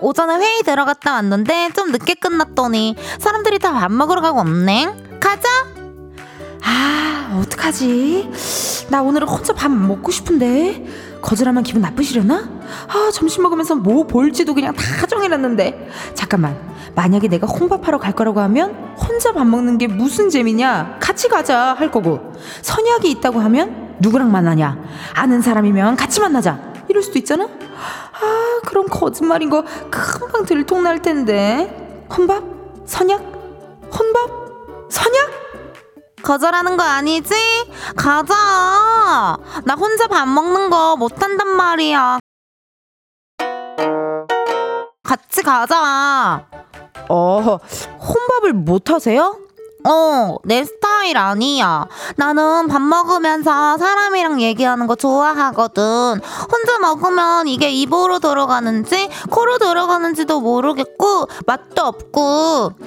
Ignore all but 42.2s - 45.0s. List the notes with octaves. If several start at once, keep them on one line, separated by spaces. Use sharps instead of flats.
B3 F4 F#4
D#3 F#3 D4 D#4
F#4 A#4 F#5
C3 F#3 C4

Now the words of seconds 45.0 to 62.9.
같이 가자. 어, 혼밥을 못 하세요? 어, 내 스타일 아니야. 나는 밥 먹으면서 사람이랑 얘기하는 거 좋아하거든. 혼자 먹으면 이게 입으로 들어가는지 코로 들어가는지도 모르겠고 맛도 없고.